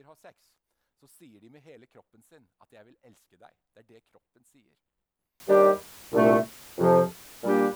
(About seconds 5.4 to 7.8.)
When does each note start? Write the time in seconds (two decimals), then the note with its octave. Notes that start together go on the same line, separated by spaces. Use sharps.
5.47 D#2 D#3 G3 D4 G4
6.12 C2 A#2 A3 D4
6.77 F2 C3 F3
7.42 A#2 G3 A#3 D4 G4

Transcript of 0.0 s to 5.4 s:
har sex, så sier de med hele kroppen sin at 'jeg vil elske deg'. Det er det kroppen sier.